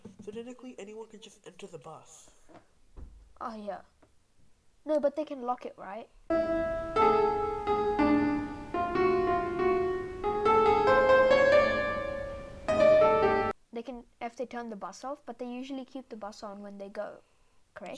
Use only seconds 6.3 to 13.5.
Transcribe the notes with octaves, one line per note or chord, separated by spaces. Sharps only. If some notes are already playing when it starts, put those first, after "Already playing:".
Already playing: E4
A4
G#4
G#4
D4
F4
F#4
F4
F#4
G#4
A4
G#4
C5
C5
C#5
D5
D#5
D5
A4
G4